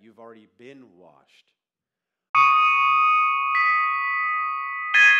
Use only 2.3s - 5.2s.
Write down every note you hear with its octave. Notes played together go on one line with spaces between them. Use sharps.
C#6 D#6 C#7 D#7
B6
G#6 A6 B6 C7 D#7 G7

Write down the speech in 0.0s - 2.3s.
You've already been washed.